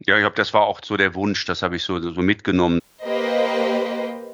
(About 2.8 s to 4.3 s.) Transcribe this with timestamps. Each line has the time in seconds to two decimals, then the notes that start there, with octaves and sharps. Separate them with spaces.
3.03 A#3 G4 B4 C5 D#5